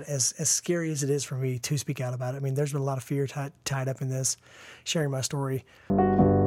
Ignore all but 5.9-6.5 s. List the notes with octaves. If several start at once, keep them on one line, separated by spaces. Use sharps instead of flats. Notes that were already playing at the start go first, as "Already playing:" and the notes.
Already playing: G1 G2
F#4
G1 G2 D3 F#4